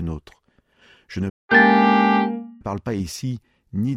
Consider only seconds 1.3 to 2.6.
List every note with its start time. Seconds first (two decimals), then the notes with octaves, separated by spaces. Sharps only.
1.51 D3 G#3 A#3 C#4 G4 G#5 G6 A6